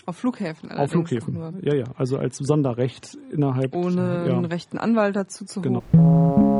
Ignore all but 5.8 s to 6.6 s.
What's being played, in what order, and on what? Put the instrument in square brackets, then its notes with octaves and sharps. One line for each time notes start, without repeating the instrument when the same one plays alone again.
[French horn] C#3 [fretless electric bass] E3
[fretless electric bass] G#3 C#4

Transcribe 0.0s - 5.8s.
Auf Flughäfen Auf Flughäfen, ja, ja. Also als Sonderrecht innerhalb. Ohne ja. einen rechten Anwalt dazu zu genau.